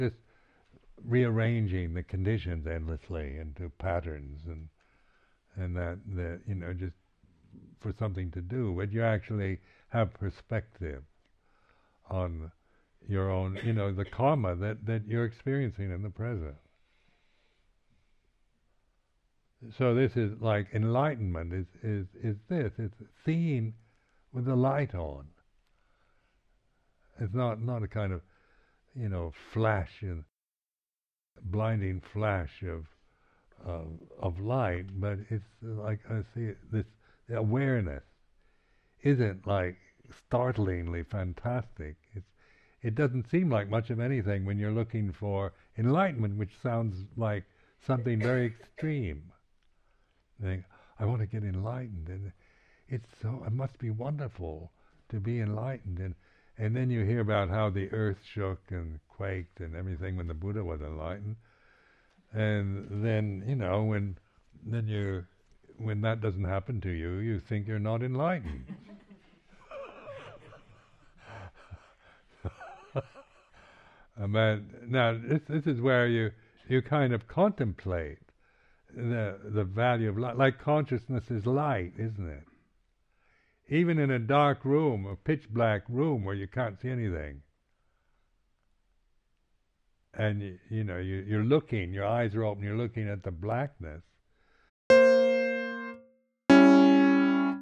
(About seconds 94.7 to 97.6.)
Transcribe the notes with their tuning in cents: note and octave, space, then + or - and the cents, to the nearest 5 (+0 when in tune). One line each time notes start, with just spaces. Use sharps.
A#3 +0 C5 +5
G3 +0 C#4 +0 E4 +15